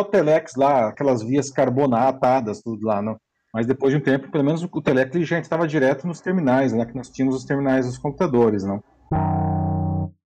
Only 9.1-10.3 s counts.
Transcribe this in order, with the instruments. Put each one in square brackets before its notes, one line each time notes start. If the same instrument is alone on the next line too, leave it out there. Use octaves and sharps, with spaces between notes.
[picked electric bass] F#2 D#3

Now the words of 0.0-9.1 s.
o Telex lá, aquelas vias carbonatadas, tudo lá, não. Mas depois de um tempo, pelo menos o Telex já estava direto nos terminais, né? Que nós tínhamos os terminais dos computadores, não.